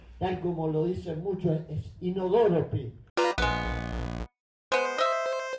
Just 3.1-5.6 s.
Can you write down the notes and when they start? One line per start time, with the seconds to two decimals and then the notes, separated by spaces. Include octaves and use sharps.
3.17 G3 F4 B4 A#5
3.38 A#1 G#3 B3
4.72 G#3 B3 C5
4.98 D#5 E5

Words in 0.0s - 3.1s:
tal como lo dicen muchos, es Inodoro Pi,